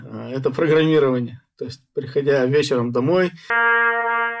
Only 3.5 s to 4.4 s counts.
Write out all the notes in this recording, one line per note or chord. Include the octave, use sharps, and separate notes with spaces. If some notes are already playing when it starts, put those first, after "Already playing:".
Already playing: A#3
A#3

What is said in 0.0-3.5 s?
а это программирование. То есть, приходя вечером домой,